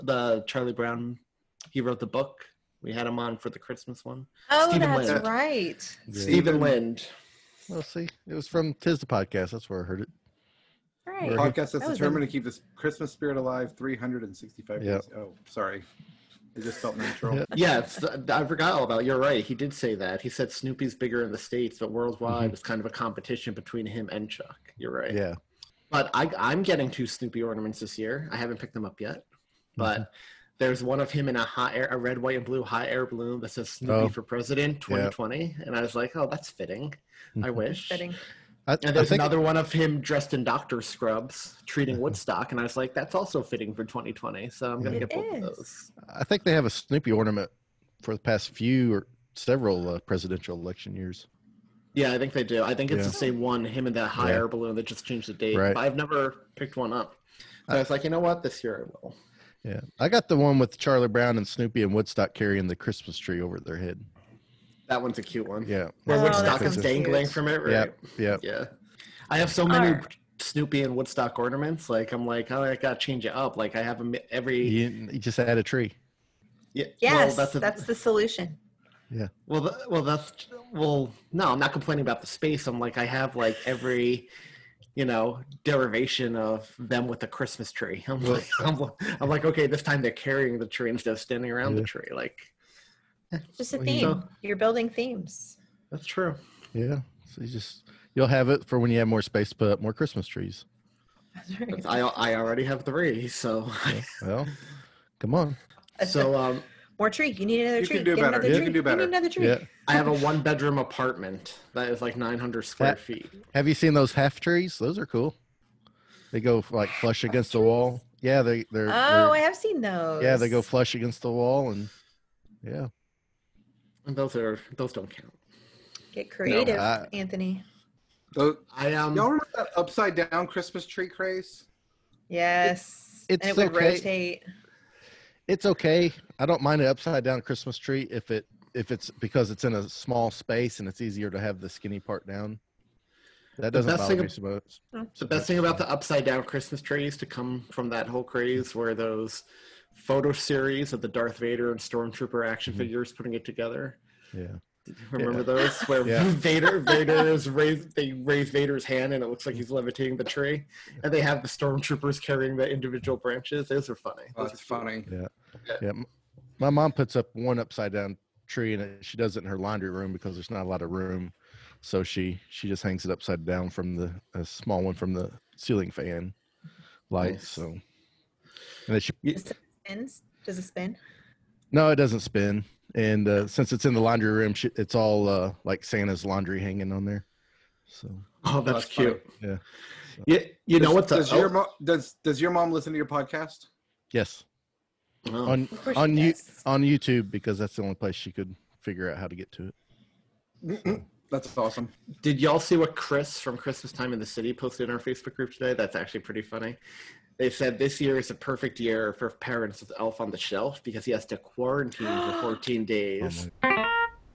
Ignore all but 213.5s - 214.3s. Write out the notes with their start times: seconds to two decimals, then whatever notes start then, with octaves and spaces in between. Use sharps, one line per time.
213.64 C4
213.70 G4
213.77 A3
213.84 A#4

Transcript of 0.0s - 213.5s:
The Charlie Brown. He wrote the book. We had him on for the Christmas one. Oh, Stephen that's Lind. right. Yeah. Stephen Lind. well, see, it was from Tis the podcast. That's where I heard it. Right. Right. Podcast that's That determined a- to keep this Christmas spirit alive 365 Yep. days. Oh, sorry. It just felt natural. Yeah. Yeah, I forgot all about. You're right. He did say that. He said Snoopy's bigger in the states, but worldwide mm-hmm. it's kind of a competition between him and Chuck. You're right. Yeah, But I, I'm getting two Snoopy ornaments this year. I haven't picked them up yet, mm-hmm. but there's one of him in a hot air, a red, white, and blue hot air balloon that says Snoopy Oh. for President 2020, and I was like, oh, that's fitting. I mm-hmm. wish. Fitting. I, And there's think another one of him dressed in doctor scrubs treating Woodstock, and I was like, that's also fitting for 2020. So I'm gonna It get both is. of those. I think they have a Snoopy ornament for the past few or several uh, presidential election years. Yeah, I think they do. I think it's Yeah. the same one, him and that high Yeah. air balloon that just changed the date. Right. But I've never picked one up. So I was like, you know what? This year I will. Yeah, I got the one with Charlie Brown and Snoopy and Woodstock carrying the Christmas tree over their head. That one's a cute one. Yeah, Where Oh, Woodstock is dangling from it, right? yeah. Yeah. I have so many Alright. Snoopy and Woodstock ornaments. Like, I'm like, oh, I gotta change it up. Like, I have them every. You, you just add a tree. Yeah, Yes, well, that's, a, that's the solution. Yeah, Well, th- well, that's well. No, I'm not complaining about the space. I'm like, I have like every, you know, derivation of them with a Christmas tree. I'm like, I'm, I'm like, okay, this time they're carrying the tree instead of standing around the tree. Like, Just a Well, you theme. know- You're building themes. that's true. yeah. So you just you'll have it for when you have more space to put up more Christmas trees. That's right. I I already have three, so Well, come on. so um, More tree. You need another You tree. can do Get better. Another You tree. can do better. You need another tree. Yeah. I have a one bedroom apartment that is like 900 square That- feet. Have you seen those half trees? Those are cool. They go like flush against the wall. Yeah, they they're, Oh, they're- I have seen those. yeah they go flush against the wall and yeah. And those are those don't count. Get creative, I- Anthony. Those, I um y'all remember that upside down Christmas tree craze? Yes. it's and it would okay. rotate. It's okay. I don't mind an upside down Christmas tree if it if it's because it's in a small space and it's easier to have the skinny part down. That doesn't best bother thing me so much. The best thing about the upside down Christmas trees to come from that whole craze where those photo series of the Darth Vader and Stormtrooper action mm-hmm. figures putting it together. Yeah. Remember those where Yeah. Vader Vader is raised they raise Vader's hand and it looks like he's levitating the tree, and they have the stormtroopers carrying the individual branches. Those are funny. Oh, Those that's are funny. Yeah. Yeah. m- My mom puts up one upside down tree and she does it in her laundry room because there's not a lot of room. So she she just hangs it upside down from the a small one from the ceiling fan light. Nice. So and then she Does it spins? Does it spin? no, it doesn't spin. And uh, since it's in the laundry room, it's all uh, like Santa's laundry hanging on there. So Oh, that's, That's funny. cute. yeah. You, you know does, what's does your mo- does does your mom listen to your podcast? Yes. oh, On on you does. on YouTube because that's the only place she could figure out how to get to it. That's awesome. Did y'all see what Chris from Christmas Time in the City posted in our Facebook group today? That's actually pretty funny. They said this year is a perfect year for parents with Elf on the Shelf because he has to quarantine for 14 days.